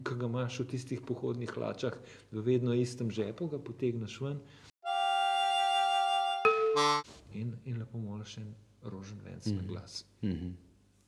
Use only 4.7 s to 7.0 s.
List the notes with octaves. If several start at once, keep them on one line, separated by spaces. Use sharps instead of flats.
G4 F5
A4
D3 C6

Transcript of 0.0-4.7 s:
ki ga imaš v tistih pohodnih hlačah, v vedno istem žepu, ga potegneš ven